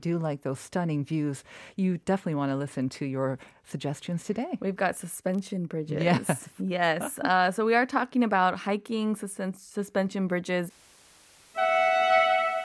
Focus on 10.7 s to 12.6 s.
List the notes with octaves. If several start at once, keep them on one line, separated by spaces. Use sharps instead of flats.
E5 F#5